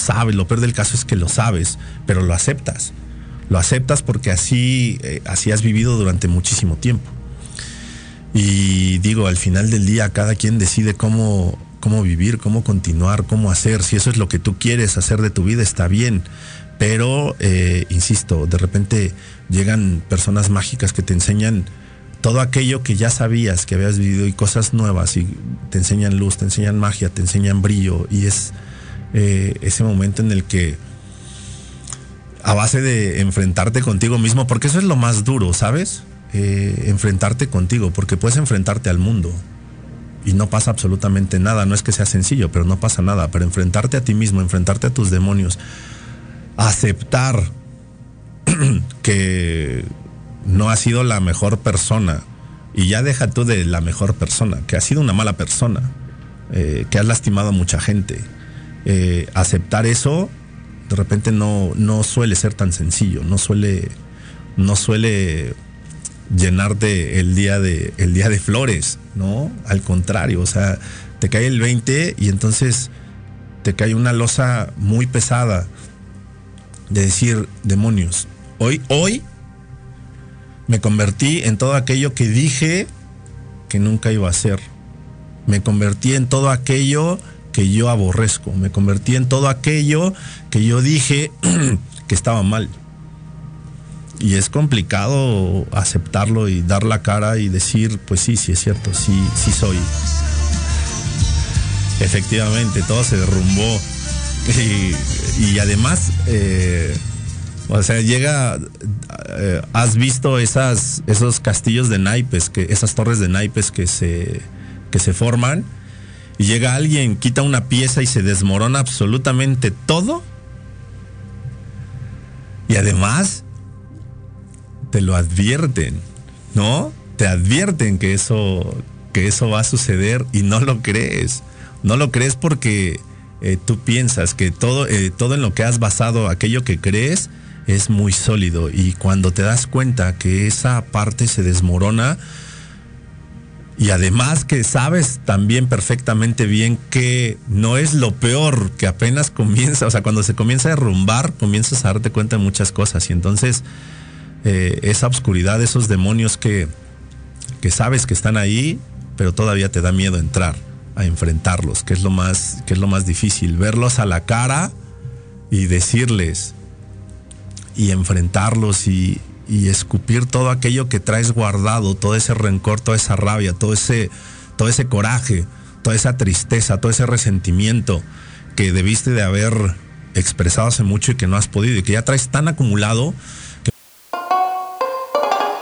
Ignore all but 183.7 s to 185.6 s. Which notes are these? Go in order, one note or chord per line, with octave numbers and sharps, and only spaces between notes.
F4
F#4
C5
D5
G#4
G4
G#4